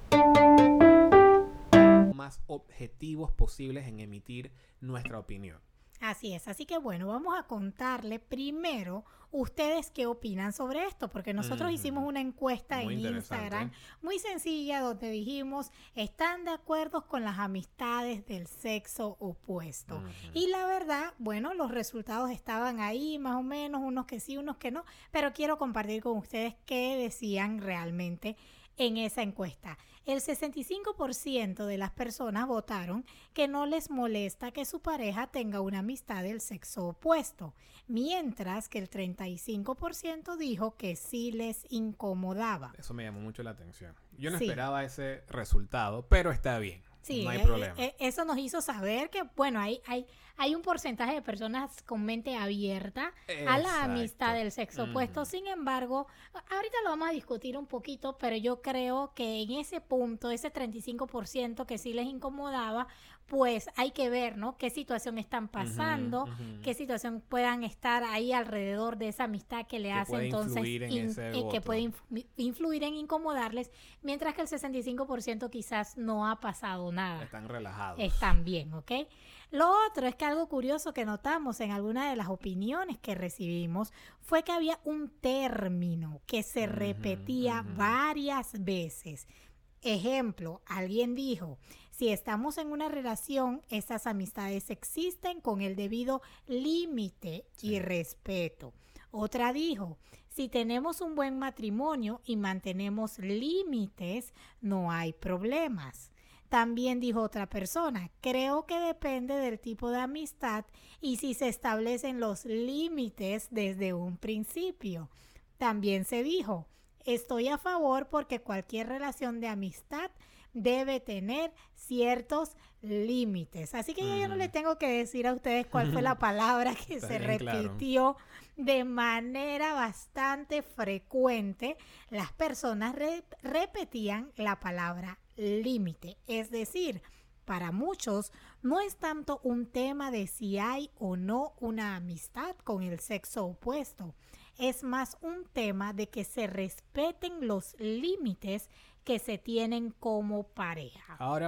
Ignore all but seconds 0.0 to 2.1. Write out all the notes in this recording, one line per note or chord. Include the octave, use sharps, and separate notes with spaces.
D4
D4
C4
E4
G4
G3 E4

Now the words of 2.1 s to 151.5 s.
más objetivos posibles en emitir nuestra opinión. Así es, así que bueno, vamos a contarle primero ustedes qué opinan sobre esto, porque nosotros hicimos una encuesta en Instagram muy sencilla donde dijimos, ¿están de acuerdo con las amistades del sexo opuesto? Y la verdad, bueno, los resultados estaban ahí más o menos, unos que sí, unos que no, pero quiero compartir con ustedes qué decían realmente en esa encuesta. El 65% de las personas votaron que no les molesta que su pareja tenga una amistad del sexo opuesto, mientras que el 35% dijo que sí les incomodaba. Eso me llamó mucho la atención. Yo no esperaba ese resultado, pero está bien. Sí, no hay eh, problema. Eh, eso nos hizo saber que, bueno, hay, hay, hay un porcentaje de personas con mente abierta a la amistad del sexo opuesto. Sin embargo, ahorita lo vamos a discutir un poquito, pero yo creo que en ese punto, ese 35% que sí les incomodaba, pues hay que ver, ¿no? Qué situación están pasando, qué situación puedan estar ahí alrededor de esa amistad que le hace entonces eh, que puede influir en incomodarles, mientras que el 65% quizás no ha pasado nada. Están relajados. Están bien, ¿ok? Lo otro es que algo curioso que notamos en alguna de las opiniones que recibimos fue que había un término que se repetía varias veces. Ejemplo, alguien dijo, si estamos en una relación, esas amistades existen con el debido límite y respeto. Otra dijo, si tenemos un buen matrimonio y mantenemos límites, no hay problemas. También dijo otra persona, creo que depende del tipo de amistad y si se establecen los límites desde un principio. También se dijo, estoy a favor porque cualquier relación de amistad debe tener ciertos límites. Así que yo no le tengo que decir a ustedes cuál fue la palabra que se repitió de manera bastante frecuente. Las personas repetían la palabra límite. Es decir, para muchos no es tanto un tema de si hay o no una amistad con el sexo opuesto, es más un tema de que se respeten los límites que se tienen como pareja. Ahora